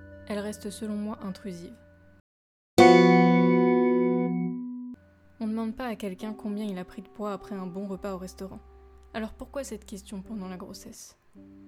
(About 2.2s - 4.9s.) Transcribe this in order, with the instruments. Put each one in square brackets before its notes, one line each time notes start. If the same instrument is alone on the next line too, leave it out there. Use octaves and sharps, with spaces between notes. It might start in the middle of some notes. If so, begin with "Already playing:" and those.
[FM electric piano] F3 F#4 C#7 [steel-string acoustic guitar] B3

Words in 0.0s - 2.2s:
elle reste selon moi intrusive.